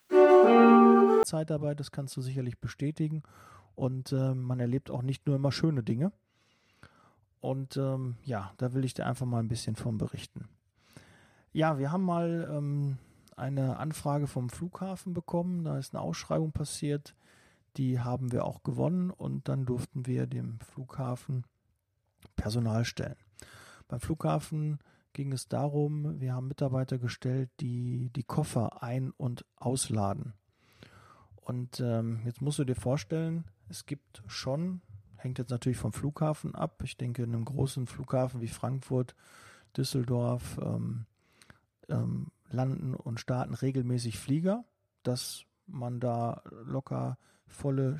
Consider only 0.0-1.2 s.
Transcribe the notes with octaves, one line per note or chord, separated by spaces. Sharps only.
D4 F#4
F#4
A#3 G4 A4
A4